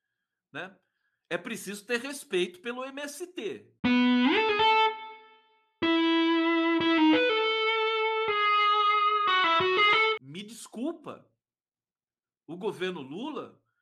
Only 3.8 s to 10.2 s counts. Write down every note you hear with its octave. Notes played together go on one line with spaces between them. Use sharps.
B3
A4
G#4
A4
E4
E4
D#4
B4
A4
G#4
F#4
E4
F#4
G#4
A4